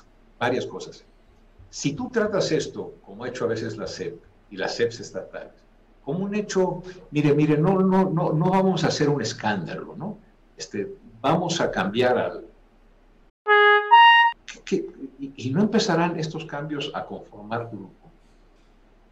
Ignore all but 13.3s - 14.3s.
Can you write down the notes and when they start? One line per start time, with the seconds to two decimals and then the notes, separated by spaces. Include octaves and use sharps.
13.49 G#4
13.93 A#5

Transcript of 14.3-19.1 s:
y, no empezarán estos cambios a conformar grupo.